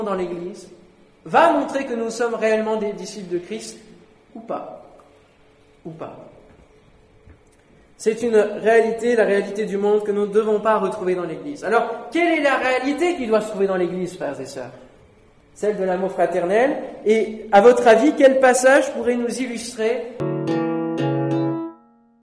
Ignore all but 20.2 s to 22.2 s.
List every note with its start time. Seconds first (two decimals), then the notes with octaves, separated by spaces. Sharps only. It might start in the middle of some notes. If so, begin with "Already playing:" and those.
Already playing: D3 F#3 A#3 D4 E4
20.47 E3 A#3
20.98 C#3 E3 A#3
21.31 E4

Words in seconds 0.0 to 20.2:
dans l'Église va montrer que nous sommes réellement des disciples de Christ ou pas. Ou pas. C'est une réalité, la réalité du monde que nous ne devons pas retrouver dans l'Église. Alors, quelle est la réalité qui doit se trouver dans l'Église, frères et sœurs? Celle de l'amour fraternel. Et à votre avis, quel passage pourrait nous illustrer